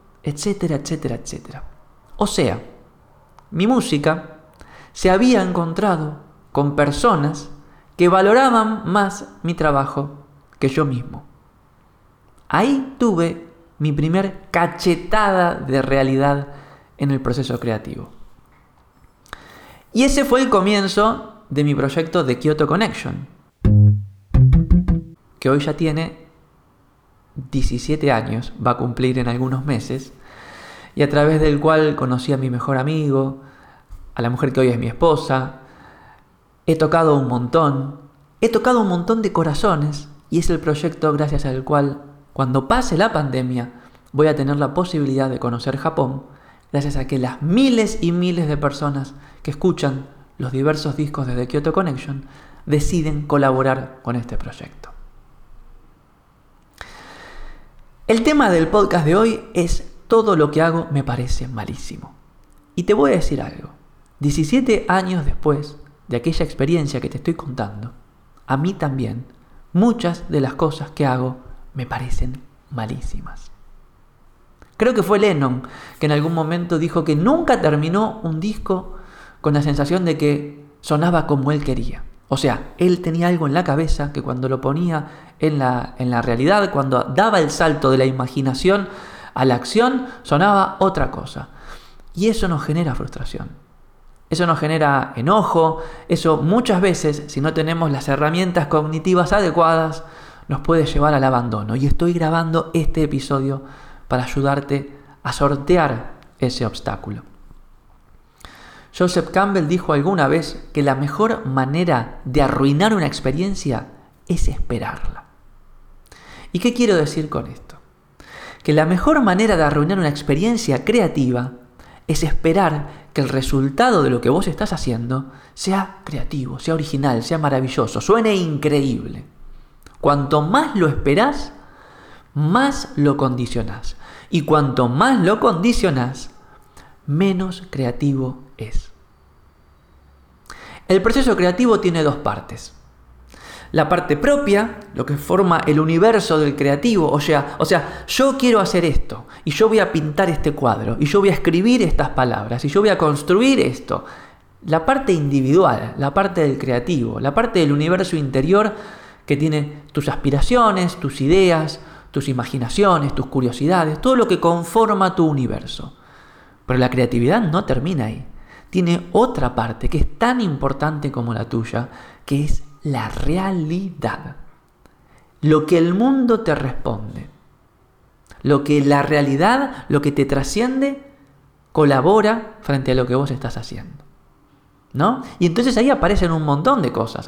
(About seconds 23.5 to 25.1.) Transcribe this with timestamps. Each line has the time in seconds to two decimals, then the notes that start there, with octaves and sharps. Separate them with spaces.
23.65 G#2
24.34 C3
24.53 E3
24.71 F3
24.88 E3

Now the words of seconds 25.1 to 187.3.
que hoy ya tiene 17 años, va a cumplir en algunos meses, y a través del cual conocí a mi mejor amigo, a la mujer que hoy es mi esposa, he tocado un montón, He tocado un montón de corazones y es el proyecto gracias al cual, cuando pase la pandemia, voy a tener la posibilidad de conocer Japón, gracias a que las miles y miles de personas que escuchan los diversos discos de The Kyoto Connection deciden colaborar con este proyecto. El tema del podcast de hoy es todo lo que hago me parece malísimo. Y te voy a decir algo. 17 años después de aquella experiencia que te estoy contando, a mí también muchas de las cosas que hago me parecen malísimas. Creo que fue Lennon que en algún momento dijo que nunca terminó un disco con la sensación de que sonaba como él quería. O sea, él tenía algo en la cabeza que cuando lo ponía en la, en la realidad, cuando daba el salto de la imaginación a la acción, sonaba otra cosa. Y eso nos genera frustración. Eso nos genera enojo, eso muchas veces, si no tenemos las herramientas cognitivas adecuadas, nos puede llevar al abandono. Y estoy grabando este episodio para ayudarte a sortear ese obstáculo. Joseph Campbell dijo alguna vez que la mejor manera de arruinar una experiencia es esperarla. ¿Y qué quiero decir con esto? Que la mejor manera de arruinar una experiencia creativa es esperar que el resultado de lo que vos estás haciendo sea creativo, sea original, sea maravilloso, suene increíble. Cuanto más lo esperás, más lo condicionás. Y cuanto más lo condicionás, menos creativo es. El proceso creativo tiene dos partes. La parte propia, lo que forma el universo del creativo, o sea, o sea, yo quiero hacer esto, y yo voy a pintar este cuadro, y yo voy a escribir estas palabras, y yo voy a construir esto. La parte individual, la parte del creativo, la parte del universo interior que tiene tus aspiraciones, tus ideas, tus imaginaciones, tus curiosidades, todo lo que conforma tu universo. Pero la creatividad no termina ahí tiene otra parte que es tan importante como la tuya, que es la realidad. Lo que el mundo te responde. Lo que la realidad, lo que te trasciende, colabora frente a lo que vos estás haciendo. ¿No? Y entonces ahí aparecen un montón de cosas.